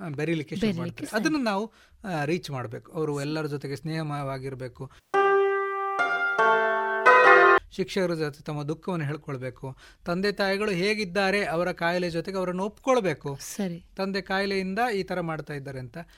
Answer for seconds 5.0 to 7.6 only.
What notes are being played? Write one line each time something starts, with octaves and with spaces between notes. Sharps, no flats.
G4
F5
A3
B4 D#5 F5 D#6
F4 G4 D#5